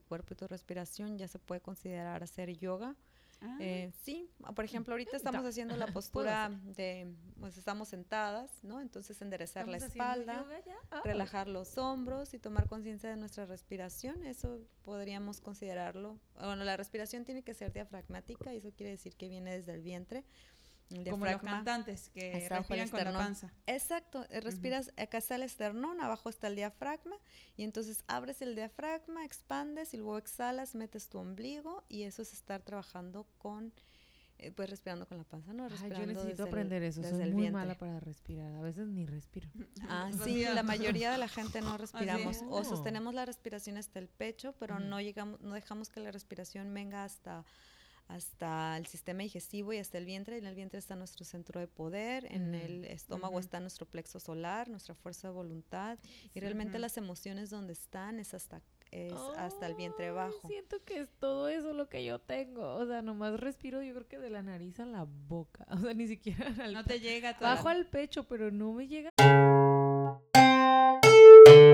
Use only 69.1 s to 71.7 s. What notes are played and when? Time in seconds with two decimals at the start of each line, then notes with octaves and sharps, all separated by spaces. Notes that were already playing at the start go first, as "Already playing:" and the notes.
69.19 C#3
70.35 C4
71.03 A4
71.46 D3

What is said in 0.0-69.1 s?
cuerpo y tu respiración, ya se puede considerar hacer yoga. Ah, Eh, sí, por ejemplo, ahorita estamos haciendo la postura de, pues estamos sentadas, ¿no? Entonces enderezar la ¿Estamos haciendo espalda? Ah. relajar los hombros y tomar conciencia de nuestra respiración, eso podríamos considerarlo. Bueno, la respiración tiene que ser diafragmática y eso quiere decir que viene desde el vientre. El como los cantantes que respiran con la panza. Exacto, eh, respiras, acá está el esternón, abajo está el diafragma y entonces abres el diafragma, expandes y luego exhalas, metes tu ombligo y eso es estar trabajando con, eh, pues respirando con la panza, ¿no? Ay, yo Respirando necesito desde el- aprender eso, soy el muy vientre. mala para respirar, a veces ni respiro. Ah, sí, la mayoría de la gente no respiramos o sostenemos la respiración hasta el pecho, pero no llegamos, no dejamos que la respiración venga hasta hasta el sistema digestivo y hasta el vientre. En el vientre está nuestro centro de poder, en Mm. el estómago está nuestro plexo solar, nuestra fuerza de voluntad y realmente las emociones donde están es hasta es hasta el vientre bajo. Siento que es todo eso lo que yo tengo. O sea, nomás respiro yo creo que de la nariz a la boca. O sea, ni siquiera al No te llega Bajo al pecho, pero no me llega